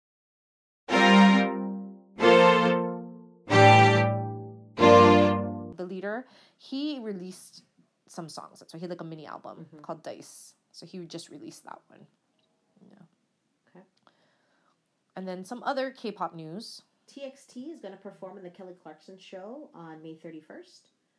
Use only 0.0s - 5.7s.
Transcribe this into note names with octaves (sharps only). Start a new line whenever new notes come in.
G3 C4 F4 A#4
F3 A#3 F4 A4 C5
A2 E3 G3 D4 G4
G2 F3 A#3 D4 F4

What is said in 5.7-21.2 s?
The leader. He released some songs. So he had like a mini album Mm-hmm. called Dice. So he just released that one. Yeah. Okay. And then some other K-pop news. TXT is going to perform in the Kelly Clarkson show on May 31st.